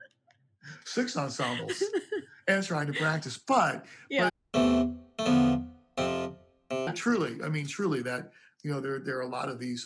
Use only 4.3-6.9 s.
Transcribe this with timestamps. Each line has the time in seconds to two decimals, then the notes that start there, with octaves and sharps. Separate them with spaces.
4.54 E2 C3 E3 A3
5.19 A3
5.26 E2 D3 F3 B3
5.98 F2 C3 F3 C4
6.71 C3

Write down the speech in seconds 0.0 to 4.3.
six ensembles, and trying to practice. But, yeah.